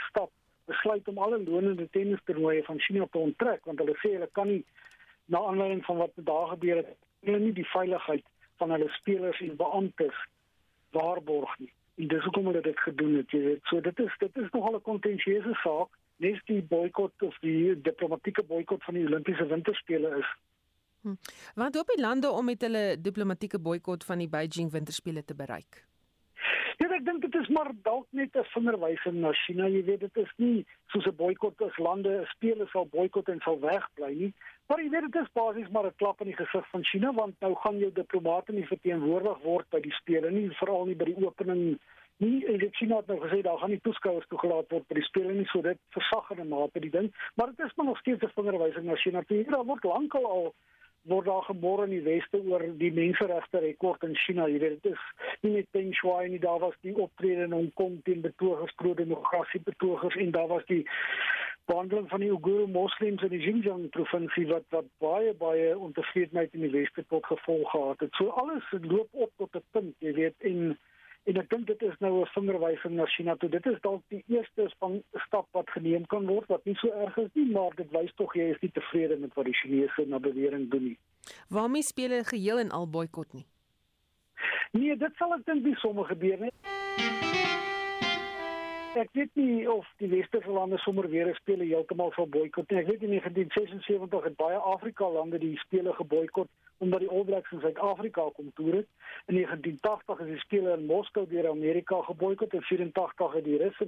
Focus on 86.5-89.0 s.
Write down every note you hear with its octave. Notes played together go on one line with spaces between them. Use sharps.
G4
A#3
E4
F#4
F4
F4
E4